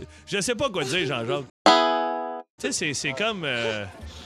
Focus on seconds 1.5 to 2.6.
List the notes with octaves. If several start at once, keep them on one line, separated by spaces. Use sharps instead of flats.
B3 E4 G#4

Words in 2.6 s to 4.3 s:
Tu sais, c'est- comme... euh,